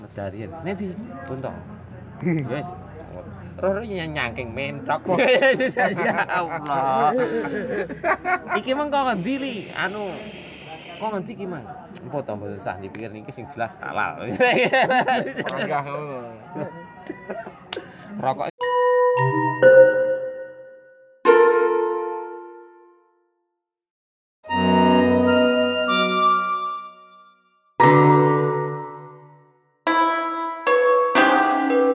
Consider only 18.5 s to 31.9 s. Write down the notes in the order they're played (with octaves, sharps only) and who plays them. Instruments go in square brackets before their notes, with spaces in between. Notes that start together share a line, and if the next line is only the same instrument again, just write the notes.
[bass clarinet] B4 [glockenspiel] B5 A#6
[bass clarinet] C3 [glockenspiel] A#5 A#6
[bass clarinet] D#4
[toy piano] C5
[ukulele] F4 A4 A#4
[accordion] F#2 A#5 [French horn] B3 [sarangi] D#5
[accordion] F6
[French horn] F#3 [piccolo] D6
[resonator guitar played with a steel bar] D3 B4 [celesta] F#4 D6 [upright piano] A#5 A#6
[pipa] E4
[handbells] B4 [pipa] C#5
[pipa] C3 G#3 G4 [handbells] C#4 D#4
[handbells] B4